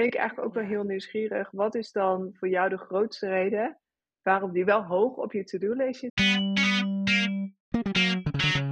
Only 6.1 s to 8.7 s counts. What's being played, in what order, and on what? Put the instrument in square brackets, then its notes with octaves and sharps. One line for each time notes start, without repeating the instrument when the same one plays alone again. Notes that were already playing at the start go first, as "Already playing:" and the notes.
[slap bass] G3 [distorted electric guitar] B3
[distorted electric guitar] C#4
B3
A#3
[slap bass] A#3
G3
[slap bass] F#3 [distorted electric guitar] A#3
[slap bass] D3
C#3
[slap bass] D3 [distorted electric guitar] F#3
[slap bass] C#3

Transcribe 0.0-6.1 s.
ik eigenlijk ook wel heel nieuwsgierig. Wat is dan voor jou de grootste reden waarom die wel hoog op je to-do-lijstje